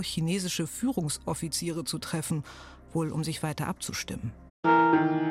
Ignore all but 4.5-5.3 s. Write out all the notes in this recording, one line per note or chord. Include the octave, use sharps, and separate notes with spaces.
E3 A#4
D#3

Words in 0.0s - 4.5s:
chinesische Führungsoffiziere zu treffen, wohl um sich weiter abzustimmen.